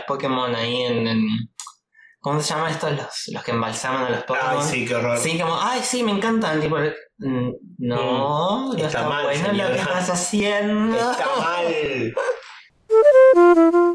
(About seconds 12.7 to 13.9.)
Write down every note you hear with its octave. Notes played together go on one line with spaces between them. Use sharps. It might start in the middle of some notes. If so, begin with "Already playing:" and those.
A4
D5
C5
F4
E4
F4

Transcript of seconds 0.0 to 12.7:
Pokémon ahí en, en- ¿Cómo se llama esto? Los, los que embalsaman a los Pokémon. Ay, sí, qué horror. Sí, como, ay, sí, me encantan. Tipo, mm, no, no Está está, mal, bueno lo que estás haciendo. Está mal.